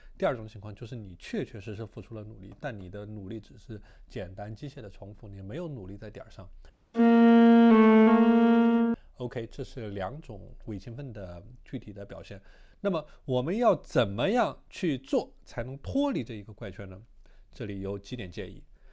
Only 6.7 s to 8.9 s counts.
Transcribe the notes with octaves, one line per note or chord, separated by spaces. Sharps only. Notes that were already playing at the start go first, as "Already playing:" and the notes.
A#3
A3
A#3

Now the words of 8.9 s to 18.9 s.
OK，这是两种伪勤奋的具体的表现。那么我们要怎么样去做才能脱离这一个怪圈呢？这里有几点建议。